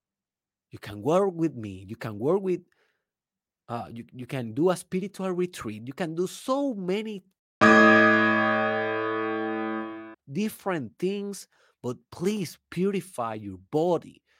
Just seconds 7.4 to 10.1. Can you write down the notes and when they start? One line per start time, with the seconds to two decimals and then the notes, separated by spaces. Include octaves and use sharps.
7.61 A2 D#5 D6 D#6 G#6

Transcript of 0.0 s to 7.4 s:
You can work with me. You can work with, uh, you, you can do a spiritual retreat. You can do so many